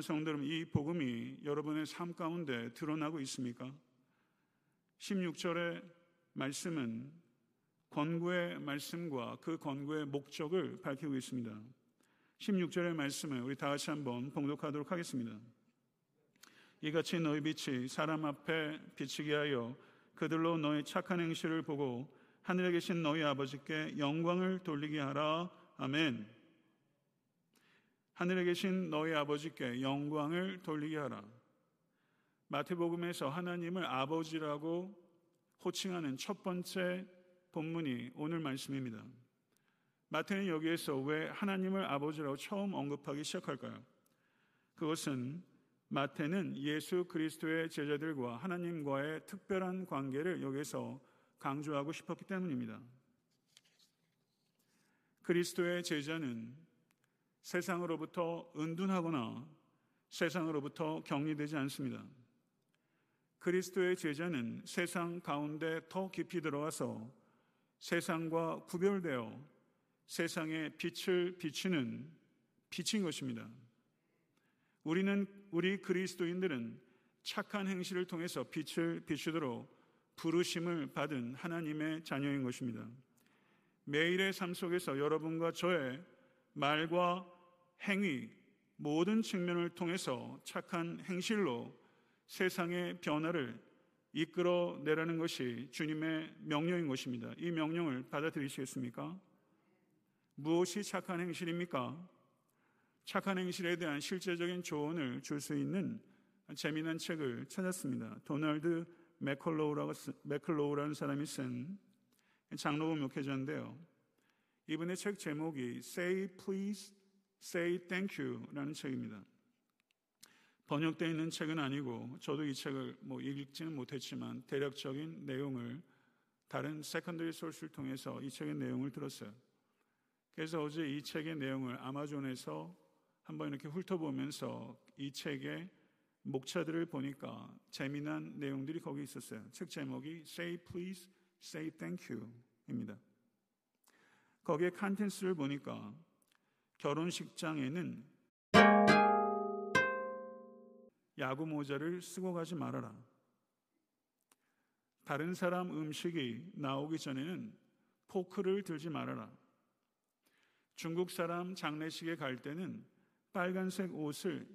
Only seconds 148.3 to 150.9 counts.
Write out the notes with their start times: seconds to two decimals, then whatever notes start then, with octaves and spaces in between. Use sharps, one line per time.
148.54 G#3 A#3 G4 A#4 C#5
148.87 G4 G#4 F5 G#5
149.75 C5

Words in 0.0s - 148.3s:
성도 여러분, 이 복음이 여러분의 삶 가운데 드러나고 있습니까? 16절의 말씀은 권고의 말씀과 그 권고의 목적을 밝히고 있습니다. 16절의 말씀을 우리 다 같이 한번 봉독하도록 하겠습니다. 이같이 너희 빛이 사람 앞에 비치게 하여 그들로 너희 착한 행실을 보고 하늘에 계신 너희 아버지께 영광을 돌리게 하라. 아멘. 하늘에 계신 너희 아버지께 영광을 돌리게 하라. 마태복음에서 하나님을 아버지라고 호칭하는 첫 번째 본문이 오늘 말씀입니다. 마태는 여기에서 왜 하나님을 아버지라고 처음 언급하기 시작할까요? 그것은 마태는 예수 그리스도의 제자들과 하나님과의 특별한 관계를 여기서 강조하고 싶었기 때문입니다. 그리스도의 제자는 세상으로부터 은둔하거나 세상으로부터 격리되지 않습니다. 그리스도의 제자는 세상 가운데 더 깊이 들어와서 세상과 구별되어 세상에 빛을 비추는 빛인 것입니다. 우리는 우리 그리스도인들은 착한 행실을 통해서 빛을 비추도록 부르심을 받은 하나님의 자녀인 것입니다. 매일의 삶 속에서 여러분과 저의 말과 행위 모든 측면을 통해서 착한 행실로 세상의 변화를 이끌어 내라는 것이 주님의 명령인 것입니다. 이 명령을 받아들이시겠습니까? 무엇이 착한 행실입니까? 착한 행실에 대한 실제적인 조언을 줄수 있는 재미난 책을 찾았습니다. 도널드 맥컬로우라는 사람이 쓴 장로교 목회자인데요. 이분의 책 제목이 Say Please, Say Thank You라는 책입니다. 번역되어 있는 책은 아니고 저도 이 책을 뭐 읽지는 못했지만 대략적인 내용을 다른 secondary source를 통해서 이 책의 내용을 들었어요. 그래서 어제 이 책의 내용을 아마존에서 한번 이렇게 훑어보면서 이 책의 목차들을 보니까 재미난 내용들이 거기 있었어요. 책 제목이 Say Please, Say Thank You입니다. 거기에 컨텐츠를 보니까 결혼식장에는